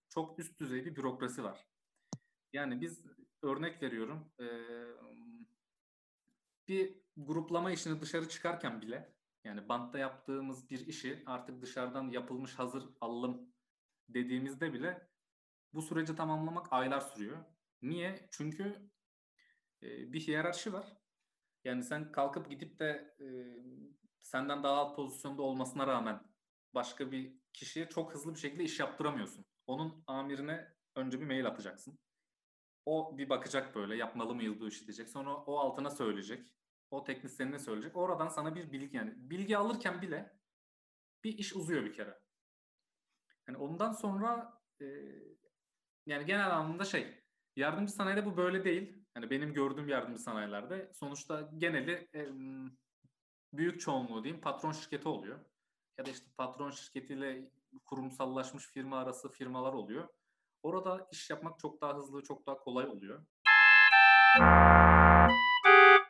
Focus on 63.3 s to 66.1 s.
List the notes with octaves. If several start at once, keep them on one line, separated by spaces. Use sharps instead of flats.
G#5 A5 C6 E6
G5 A5 E6
D#2 F3
B5
G4 G#4 F#5 D6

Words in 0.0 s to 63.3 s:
Çok üst düzey bir bürokrasi var. Yani biz örnek veriyorum e, bir gruplama işini dışarı çıkarken bile yani bantta yaptığımız bir işi artık dışarıdan yapılmış hazır alım dediğimizde bile bu süreci tamamlamak aylar sürüyor. Niye? Çünkü e, bir hiyerarşi var. Yani sen kalkıp gidip de e, senden daha alt pozisyonda olmasına rağmen başka bir kişiye çok hızlı bir şekilde iş yaptıramıyorsun. Onun amirine önce bir mail atacaksın. O bir bakacak böyle yapmalı mıyız bu işi diyecek. Sonra o altına söyleyecek. O teknisyenine söyleyecek. Oradan sana bir bilgi yani bilgi alırken bile bir iş uzuyor bir kere. Yani ondan sonra e, yani genel anlamda şey yardımcı sanayide bu böyle değil. Yani benim gördüğüm yardımcı sanayilerde sonuçta geneli e, büyük çoğunluğu diyeyim patron şirketi oluyor. Ya da işte patron şirketiyle kurumsallaşmış firma arası firmalar oluyor. Orada iş yapmak çok daha hızlı, çok daha kolay oluyor.